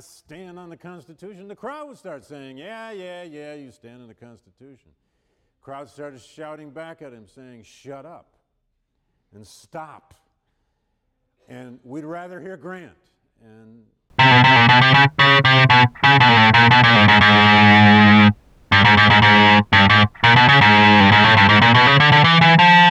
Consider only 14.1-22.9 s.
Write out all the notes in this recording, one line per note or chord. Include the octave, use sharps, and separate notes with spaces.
C3
B2
C3
A#2
B2
C3
C#3
C#3
C3
B2
C#3
B2
A#2
A2
A#2
B2
A#2
G#2
G#2
G#2
G2
G#2
G#2
G#2
G#2
G2
G#2
A#2
B2
C#3
G#2
G2
G#2
A2
G2
G#2
A#2
B2
C#3
D3
D3
E3
E3
F3